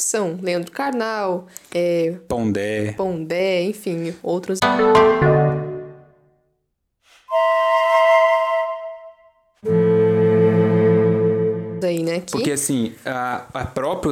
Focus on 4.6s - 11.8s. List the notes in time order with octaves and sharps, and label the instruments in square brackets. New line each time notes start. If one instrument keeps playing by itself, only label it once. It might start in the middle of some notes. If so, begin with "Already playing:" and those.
[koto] G3 A3 B3
[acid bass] A4
[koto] A3 G4 [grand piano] C6
[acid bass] D3 [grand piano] F#4 D#5
[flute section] E5 A#5 C6
[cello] A2 F3 [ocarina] A4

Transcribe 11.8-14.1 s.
aí, né? Que... Porque assim, a, a próprio